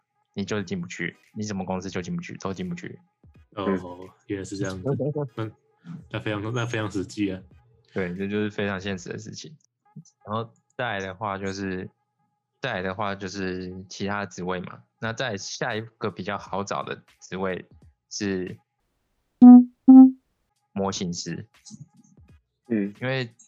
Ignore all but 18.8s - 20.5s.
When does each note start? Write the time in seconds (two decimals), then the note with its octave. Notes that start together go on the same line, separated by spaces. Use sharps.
19.42 B3
19.88 C4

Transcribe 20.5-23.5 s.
模型师，嗯，因为